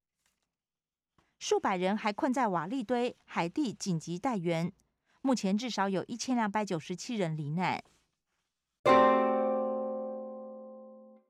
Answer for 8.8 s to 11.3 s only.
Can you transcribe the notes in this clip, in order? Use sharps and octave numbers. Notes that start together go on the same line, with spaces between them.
A3 C4 F#4 G4 C5 D5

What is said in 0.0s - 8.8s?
数百人还困在瓦砾堆，海地紧急待援。目前至少有一千两百九十七人罹难。